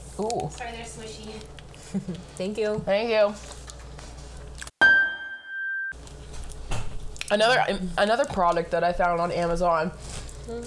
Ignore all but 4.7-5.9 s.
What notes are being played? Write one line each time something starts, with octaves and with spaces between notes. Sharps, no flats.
G6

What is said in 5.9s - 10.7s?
Another um, another product that I found on Amazon.